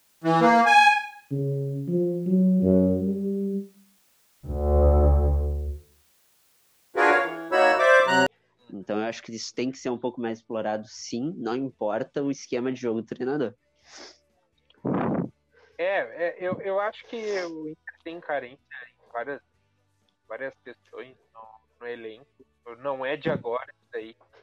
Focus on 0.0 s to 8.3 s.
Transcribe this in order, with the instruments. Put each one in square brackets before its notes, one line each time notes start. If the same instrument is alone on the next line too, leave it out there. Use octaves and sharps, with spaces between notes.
[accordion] E3
A#3
G#5
[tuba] C#3
F3
F#3
F#2
G3
[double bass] D2
[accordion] D4 F4 F#4 G#4 A#4 B4
C#5 F5
E3
A#3 D#4 F#4 C#5 B5 E6
C5 D5 E5 D6
C3 F#3 A#5 F#6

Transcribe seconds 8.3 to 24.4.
Então eu acho que isso tem que ser um pouco mais explorado, sim, não importa o esquema de jogo do treinador. É, é eu, eu acho que o Inter tem carência em várias, várias questões no, no elenco. Não é de agora isso daí.